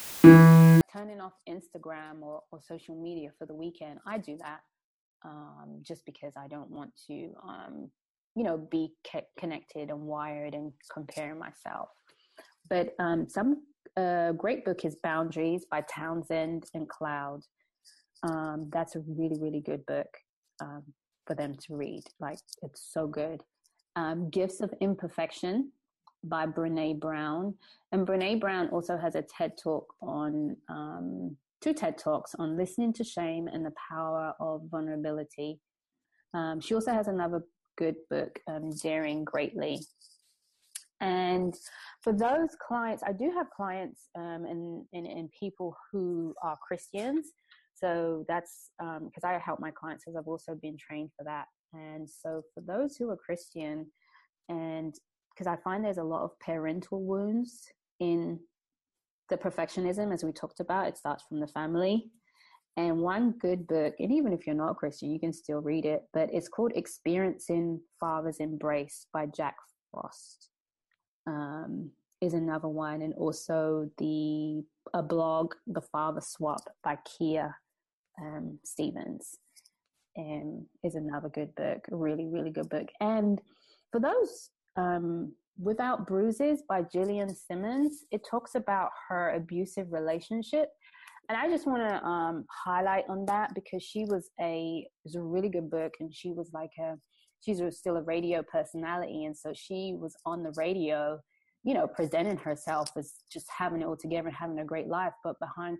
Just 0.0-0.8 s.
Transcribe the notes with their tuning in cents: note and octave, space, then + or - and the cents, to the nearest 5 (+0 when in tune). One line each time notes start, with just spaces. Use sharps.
E3 -15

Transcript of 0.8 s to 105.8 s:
turning off Instagram or, or social media for the weekend. I do that um, just because I don't want to, um, you know, be connected and wired and comparing myself. But um, some uh, great book is Boundaries by Townsend and Cloud. Um, that's a really, really good book um, for them to read. Like, it's so good. Um, Gifts of Imperfection by Brene Brown. And Brene Brown also has a TED talk on, um, two TED talks on listening to shame and the power of vulnerability. Um, she also has another good book, um, Daring Greatly. And for those clients, I do have clients um, and, and, and people who are Christians. So that's because um, I help my clients because I've also been trained for that. And so for those who are Christian and because I find there's a lot of parental wounds in the perfectionism, as we talked about. It starts from the family. And one good book, and even if you're not a Christian, you can still read it, but it's called Experiencing Father's Embrace by Jack Frost. Um, is another one, and also the a blog, The Father Swap by Kia um, Stephens, um, is another good book. A really, really good book. And for those um, Without Bruises by Gillian Simmons. It talks about her abusive relationship. And I just want to um, highlight on that because she was a, it was a really good book and she was like a, she's still a radio personality. And so she was on the radio, you know, presenting herself as just having it all together and having a great life. But behind